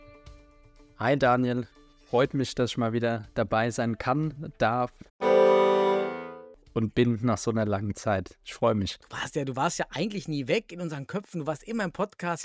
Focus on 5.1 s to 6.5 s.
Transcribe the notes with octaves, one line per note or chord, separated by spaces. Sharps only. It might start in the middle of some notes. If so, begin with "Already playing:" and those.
E2 G3 B3 A4 B4 C5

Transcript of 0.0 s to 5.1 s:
Hi Daniel, freut mich, dass ich mal wieder dabei sein kann, darf